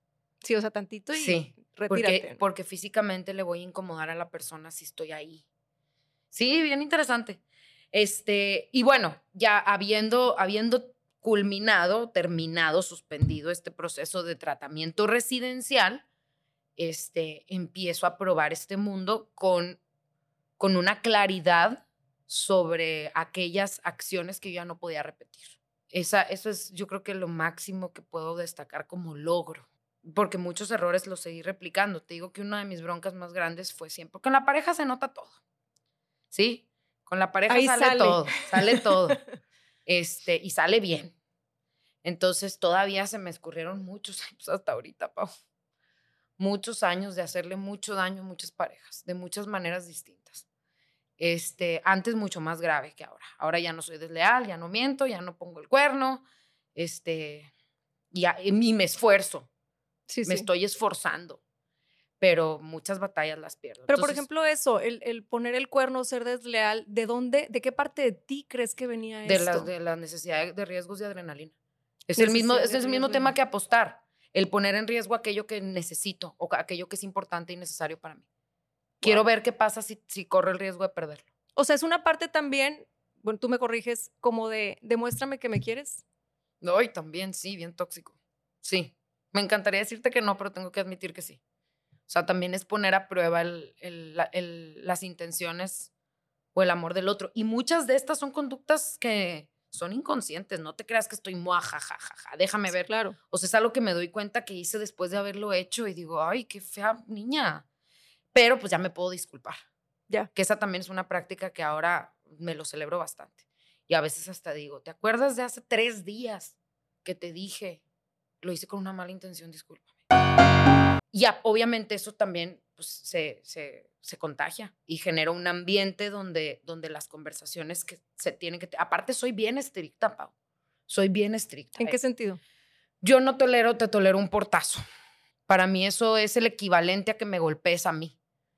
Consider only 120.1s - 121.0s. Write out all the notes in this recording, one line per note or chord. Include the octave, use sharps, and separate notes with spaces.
F#1 F#5
F#1 F5
C#3 G5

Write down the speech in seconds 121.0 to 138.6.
Y obviamente eso también pues, se, se, se, contagia y genera un ambiente donde, donde las conversaciones que se tienen que... Aparte, soy bien estricta, Pau. Soy bien estricta. ¿En qué sentido? Yo no tolero, te tolero un portazo. Para mí eso es el equivalente a que me golpees a mí.